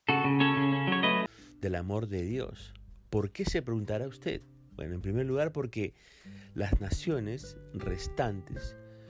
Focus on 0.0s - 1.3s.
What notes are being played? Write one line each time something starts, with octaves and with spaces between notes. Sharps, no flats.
C#3 F#4 A4
C#3
C#4 A4 C#5
C#3
C#4
F#3 C#5
A3 B4 D#5